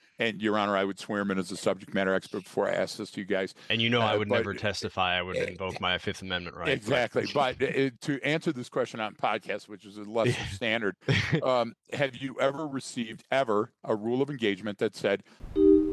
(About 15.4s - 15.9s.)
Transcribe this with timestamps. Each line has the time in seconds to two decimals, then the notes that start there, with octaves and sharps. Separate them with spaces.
15.56 D#4 G4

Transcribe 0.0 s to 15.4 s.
and Your Honor, I would swear him in as a subject matter expert before I ask this to you guys. And you know, uh, I would but, never testify. I would uh, invoke my Fifth Amendment right. Exactly. but uh, to answer this question on podcast, which is a less standard, um, have you ever received ever a rule of engagement that said